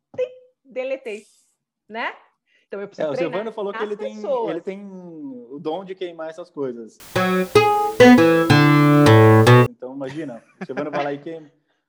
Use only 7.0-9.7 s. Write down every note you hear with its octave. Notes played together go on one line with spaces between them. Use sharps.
F#3
G#4
B3
E3
D3
A2
B2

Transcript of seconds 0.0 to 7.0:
tim, deletei, né? Então eu preciso é, O Silvano falou que ele tem, ele tem o dom de queimar essas coisas.